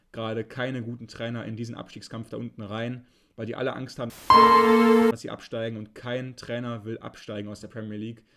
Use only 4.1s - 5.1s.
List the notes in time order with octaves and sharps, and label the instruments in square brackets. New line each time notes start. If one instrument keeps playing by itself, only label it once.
[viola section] A#3 A4 [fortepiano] C6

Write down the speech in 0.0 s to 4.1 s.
gerade keine guten Trainer in diesen Abstiegskampf da unten rein, weil die alle Angst haben,